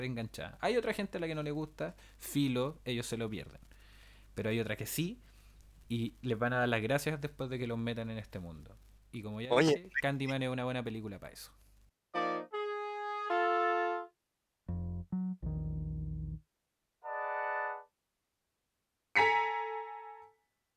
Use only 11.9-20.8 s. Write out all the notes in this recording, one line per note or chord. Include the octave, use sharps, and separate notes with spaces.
F3 A#3 D#4 D5
G#4
F4 A4
F1 F2
F#3
A#1 E2 D#3
G#4 B4 D5 D#5 F#5 A5
A4 G#5 A#5 B6 C#7